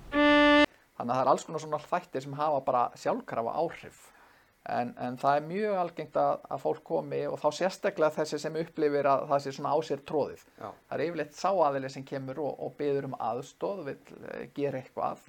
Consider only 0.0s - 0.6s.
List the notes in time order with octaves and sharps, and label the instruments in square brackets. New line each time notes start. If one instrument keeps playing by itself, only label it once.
[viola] D4